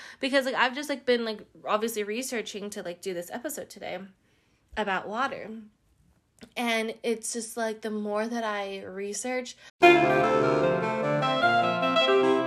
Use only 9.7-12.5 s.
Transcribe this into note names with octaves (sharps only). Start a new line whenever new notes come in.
D2 F4
E4
C3
G4
D2 A4
C3 A#4
F3 C5
A3
D3 D5
C4 E5
A#2 F5
F3 E5
C4 E5
E5
C4
G4
C3 E4